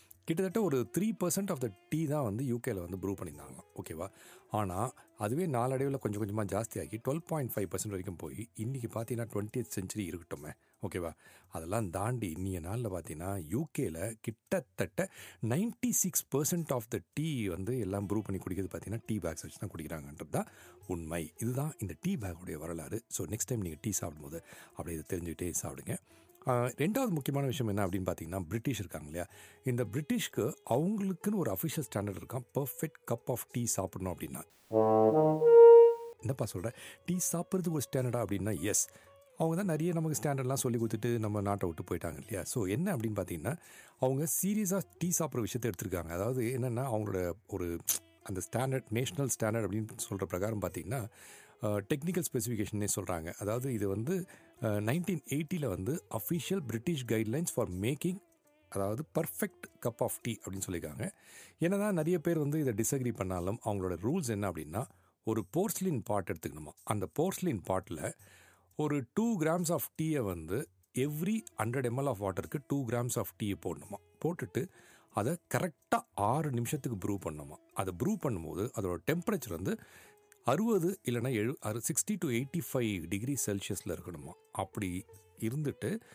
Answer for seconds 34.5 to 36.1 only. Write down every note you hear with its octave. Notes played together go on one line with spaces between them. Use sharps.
A2
D#3
A#4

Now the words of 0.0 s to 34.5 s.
கிட்டத்தட்ட ஒரு three percent of the tea தான் வந்து யூகேல வந்து ப்ரூவ் பண்ணியிருந்தாங்க. ஓகேவா ஆனால் அதுவே நாளடைவில் கொஞ்சம் கொஞ்சமாக ஜாஸ்தியாகி டுவெல் பாயிண்ட் ஃபைவ் பர்சன்ட் வரைக்கும் போய் இன்றைக்கி பார்த்தீங்கன்னா டுவெண்ட்டி செஞ்சுரி இருக்கட்டுமே. ஓகேவா அதெல்லாம் தாண்டி இன்றைய நாளில் பார்த்தீங்கன்னா யூகேல கிட்டத்தட்ட ninety six percent of the tea வந்து எல்லாம் ப்ரூவ் பண்ணி குடிக்கிறது பார்த்தீங்கன்னா டீ பேக்ஸ் வச்சு தான் குடிக்கிறாங்கன்றது தான் உண்மை. இதுதான் இந்த டீ பேக்குடைய வரலாறு. ஸோ நெக்ஸ்ட் டைம் நீங்கள் டீ சாப்பிடும்போது அப்படியே இதை தெரிஞ்சுக்கிட்டே சாப்பிடுங்க. ரெண்டாவது முக்கியமான விஷயம் என்ன அப்படின்னு பார்த்தீங்கன்னா பிரிட்டிஷ் இருக்காங்க இல்லையா? இந்த பிரிட்டிஷ்க்கு அவங்களுக்குன்னு ஒரு அஃபிஷியல் ஸ்டாண்டர்ட் இருக்கான் பர்ஃபெக்ட் கப் ஆஃப் டீ சாப்பிடணும் அப்படின்னா.